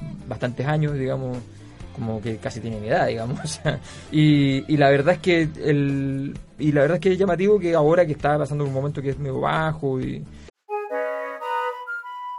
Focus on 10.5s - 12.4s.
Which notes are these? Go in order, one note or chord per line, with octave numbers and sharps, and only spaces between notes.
G#4 G#5
C#4 B4 D#5
B4 D5 A#5 D#6
B5
F6
B5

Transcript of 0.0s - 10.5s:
bastantes años, digamos, como que casi tiene mi edad, digamos, y, y la verdad es que el y la verdad es que es llamativo que ahora que está pasando un momento que es medio bajo y,